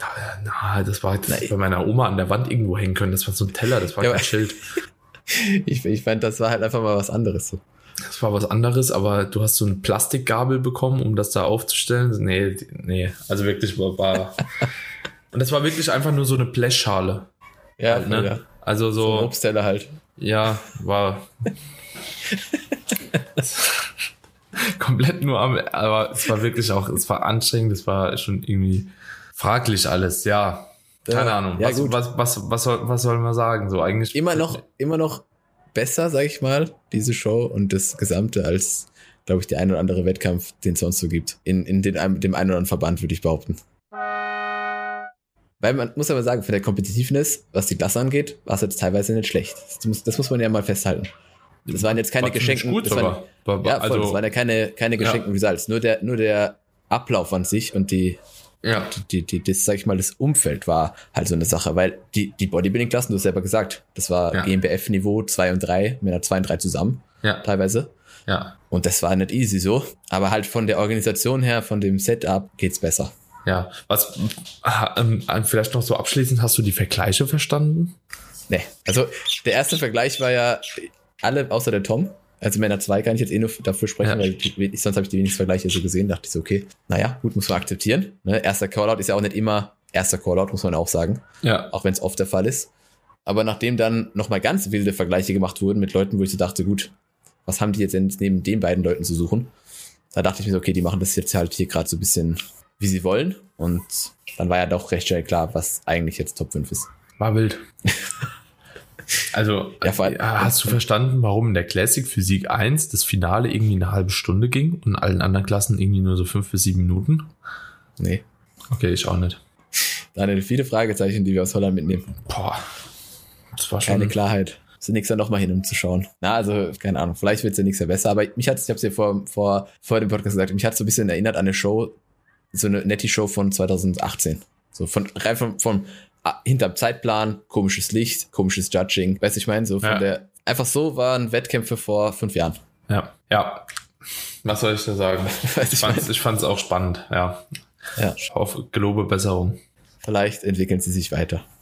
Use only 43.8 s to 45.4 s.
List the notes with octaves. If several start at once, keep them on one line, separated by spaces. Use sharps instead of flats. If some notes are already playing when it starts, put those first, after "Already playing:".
G#3 D#5 F#5